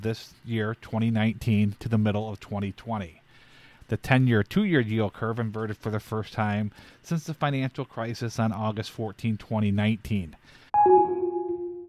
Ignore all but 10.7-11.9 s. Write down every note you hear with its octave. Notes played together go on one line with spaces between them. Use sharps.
G#5
F#4
F4